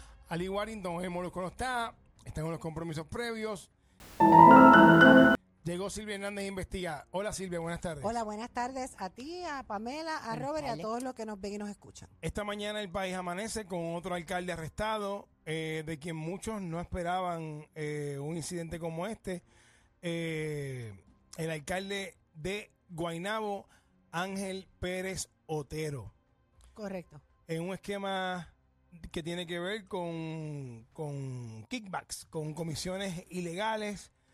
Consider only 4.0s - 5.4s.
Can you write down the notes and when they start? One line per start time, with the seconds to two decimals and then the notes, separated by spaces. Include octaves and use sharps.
4.20 E3 A5
4.32 A#5
4.39 B5
4.47 A3 C4 F6
4.56 E6
4.73 E3 F#6
5.01 A3 C4 F#6